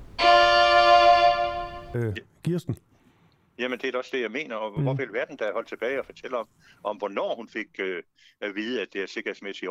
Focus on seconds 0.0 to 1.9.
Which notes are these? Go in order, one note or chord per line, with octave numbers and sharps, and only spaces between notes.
F4 D5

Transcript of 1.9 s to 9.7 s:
øh, give os den. Jamen, det er også det, jeg mener. Og mm. hvorfor i verden, der holdt tilbage og fortælle om, om hvornår hun fik øh, at vide, at det af sikkerhedsmæssige